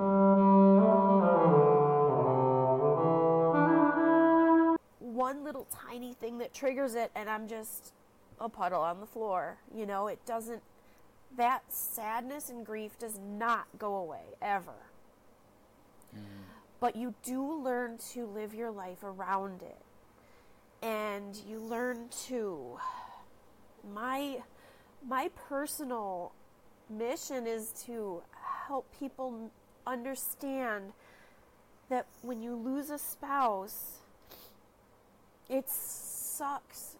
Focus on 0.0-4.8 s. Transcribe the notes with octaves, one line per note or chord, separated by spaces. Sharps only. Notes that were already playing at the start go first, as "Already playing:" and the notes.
Already playing: G3
G3
A3
G3
G3
F3
E3
D3
C3
B2
C3
C3
D3
E3
D4
E4
D4
E4